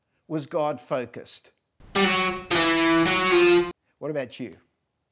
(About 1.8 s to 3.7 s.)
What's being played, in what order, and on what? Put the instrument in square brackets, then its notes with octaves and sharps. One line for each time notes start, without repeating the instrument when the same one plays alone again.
[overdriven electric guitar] G3
F#3
F3
E3
F#3
F3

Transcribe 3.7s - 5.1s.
What about you?